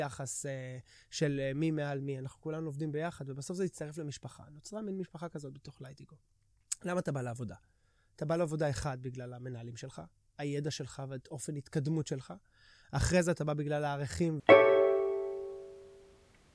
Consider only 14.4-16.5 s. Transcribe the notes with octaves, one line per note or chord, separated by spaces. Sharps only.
G4 A4 C#5 E5